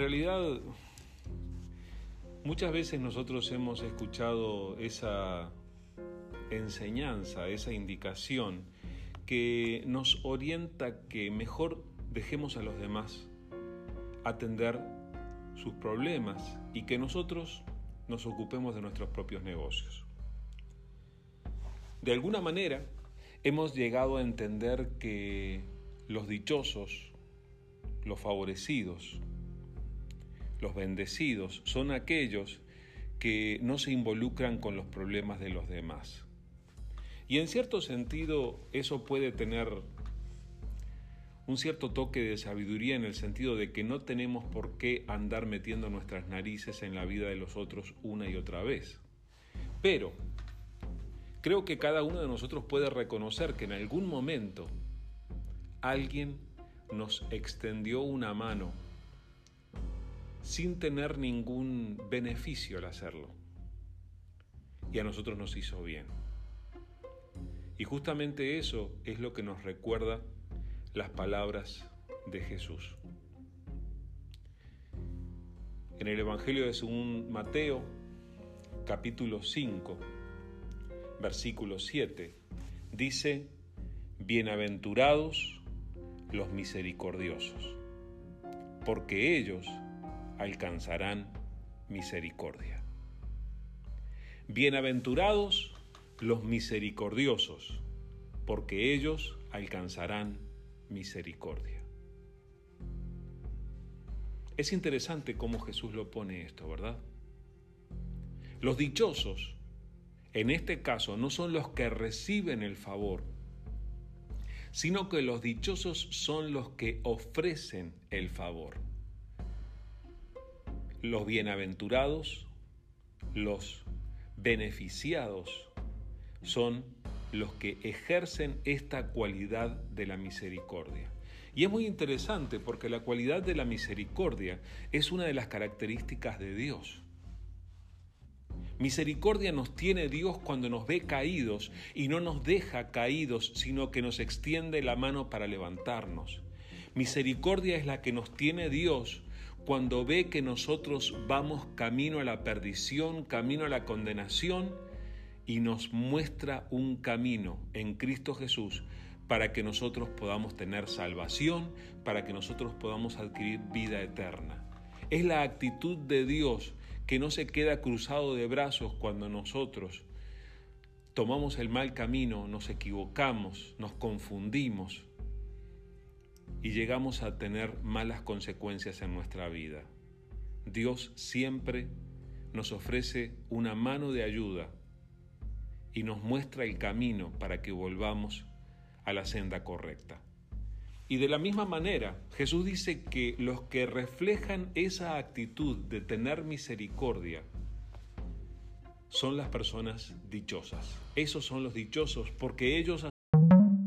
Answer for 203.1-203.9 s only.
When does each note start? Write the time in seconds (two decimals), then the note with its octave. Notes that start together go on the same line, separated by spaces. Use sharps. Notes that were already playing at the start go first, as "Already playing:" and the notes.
203.34 D#3
203.42 E3
203.51 F#3
203.60 G#3
203.68 G3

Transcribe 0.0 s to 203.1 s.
realidad, muchas veces nosotros hemos escuchado esa enseñanza, esa indicación que nos orienta que mejor dejemos a los demás atender sus problemas y que nosotros nos ocupemos de nuestros propios negocios. De alguna manera, hemos llegado a entender que los dichosos, los favorecidos, los bendecidos son aquellos que no se involucran con los problemas de los demás. Y en cierto sentido eso puede tener un cierto toque de sabiduría en el sentido de que no tenemos por qué andar metiendo nuestras narices en la vida de los otros una y otra vez. Pero creo que cada uno de nosotros puede reconocer que en algún momento alguien nos extendió una mano sin tener ningún beneficio al hacerlo. Y a nosotros nos hizo bien. Y justamente eso es lo que nos recuerda las palabras de Jesús. En el Evangelio de según Mateo, capítulo 5, versículo 7, dice, Bienaventurados los misericordiosos, porque ellos alcanzarán misericordia. Bienaventurados los misericordiosos, porque ellos alcanzarán misericordia. Es interesante cómo Jesús lo pone esto, ¿verdad? Los dichosos, en este caso, no son los que reciben el favor, sino que los dichosos son los que ofrecen el favor. Los bienaventurados, los beneficiados, son los que ejercen esta cualidad de la misericordia. Y es muy interesante porque la cualidad de la misericordia es una de las características de Dios. Misericordia nos tiene Dios cuando nos ve caídos y no nos deja caídos, sino que nos extiende la mano para levantarnos. Misericordia es la que nos tiene Dios cuando ve que nosotros vamos camino a la perdición, camino a la condenación, y nos muestra un camino en Cristo Jesús para que nosotros podamos tener salvación, para que nosotros podamos adquirir vida eterna. Es la actitud de Dios que no se queda cruzado de brazos cuando nosotros tomamos el mal camino, nos equivocamos, nos confundimos y llegamos a tener malas consecuencias en nuestra vida. Dios siempre nos ofrece una mano de ayuda y nos muestra el camino para que volvamos a la senda correcta. Y de la misma manera, Jesús dice que los que reflejan esa actitud de tener misericordia son las personas dichosas. Esos son los dichosos porque ellos a